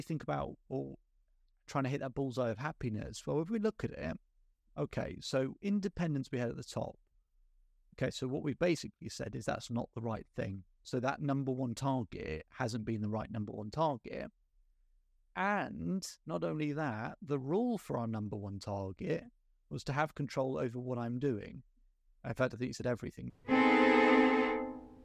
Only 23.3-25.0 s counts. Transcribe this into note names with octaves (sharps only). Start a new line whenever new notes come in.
B3 C4 D#4 G#4 A4